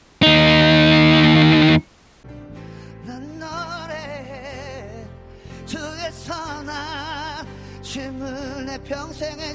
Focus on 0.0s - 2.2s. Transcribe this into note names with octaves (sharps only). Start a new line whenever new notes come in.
D#2 D#4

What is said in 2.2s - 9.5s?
난 노래해 주의 선하심을 내 평생에